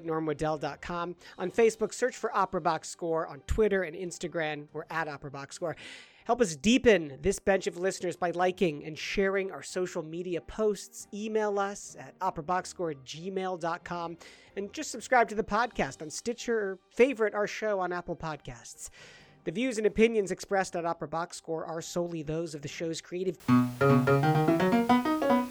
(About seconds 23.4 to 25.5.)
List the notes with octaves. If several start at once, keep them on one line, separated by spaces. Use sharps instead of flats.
B2
C#3
B2
C#3
D#3
D#3
E3
F#3
A#3
B3
D#4
C#4
B3